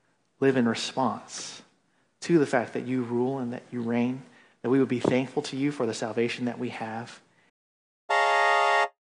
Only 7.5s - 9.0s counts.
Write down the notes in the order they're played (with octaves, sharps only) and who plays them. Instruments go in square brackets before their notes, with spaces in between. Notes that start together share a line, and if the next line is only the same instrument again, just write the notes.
[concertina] G#4 C#5 D#5 F5 A5 A#5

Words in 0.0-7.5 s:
live in response to the fact that you rule and that you reign, that we would be thankful to you for the salvation that we have,